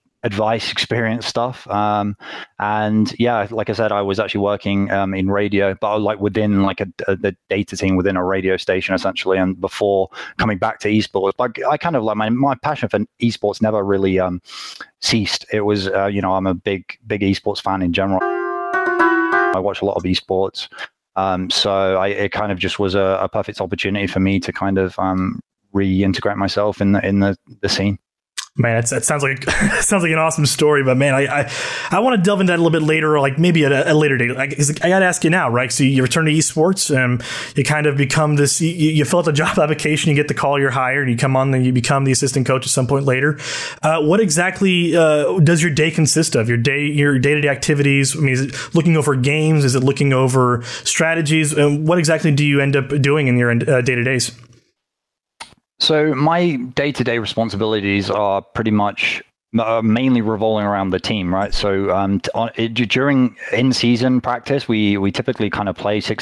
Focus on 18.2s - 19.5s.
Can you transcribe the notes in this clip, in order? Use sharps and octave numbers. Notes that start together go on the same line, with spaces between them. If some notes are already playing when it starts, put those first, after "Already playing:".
Already playing: F4 G4
F#4
F4
E4 F#4
F4 G4